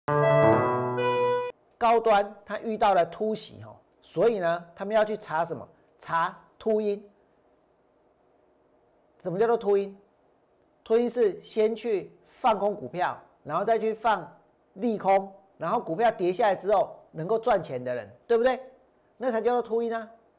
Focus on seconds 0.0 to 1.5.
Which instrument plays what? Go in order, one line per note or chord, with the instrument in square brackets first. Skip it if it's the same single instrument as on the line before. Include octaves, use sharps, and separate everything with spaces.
[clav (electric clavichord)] D3
[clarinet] E5
[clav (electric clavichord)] D3
A2
B2
[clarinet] B4